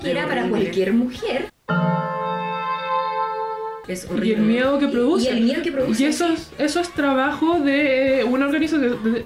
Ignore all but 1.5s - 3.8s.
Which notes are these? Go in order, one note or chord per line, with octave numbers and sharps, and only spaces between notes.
D#3 F3 A#3 A4 C5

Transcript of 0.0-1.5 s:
que era para cualquier mujer.